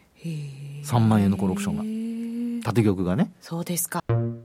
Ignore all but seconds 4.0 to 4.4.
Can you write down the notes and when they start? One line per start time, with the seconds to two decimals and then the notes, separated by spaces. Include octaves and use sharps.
4.09 A#2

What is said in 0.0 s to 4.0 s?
3万円のコールオプションが。縦玉がね。そうですか。